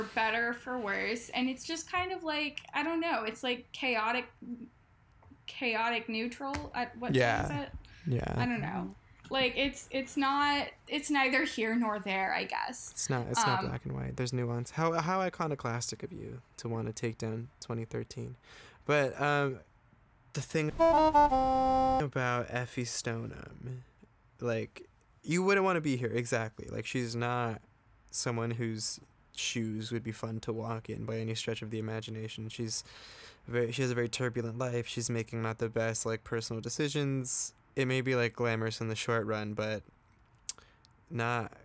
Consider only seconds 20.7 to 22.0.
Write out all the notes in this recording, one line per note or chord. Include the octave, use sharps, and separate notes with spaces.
E4
D4
D#4
D4
C4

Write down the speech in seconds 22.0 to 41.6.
about Effy Stonem, like, you wouldn't want to be here exactly. Like, she's not someone whose shoes would be fun to walk in by any stretch of the imagination. She's very. She has a very turbulent life. She's making not the best like personal decisions. It may be like glamorous in the short run, but not